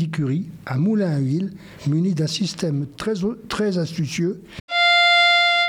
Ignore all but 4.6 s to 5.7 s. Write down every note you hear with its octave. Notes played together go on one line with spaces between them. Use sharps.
F5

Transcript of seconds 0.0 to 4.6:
d'écuries, un moulin à huile muni d'un système très, très astucieux,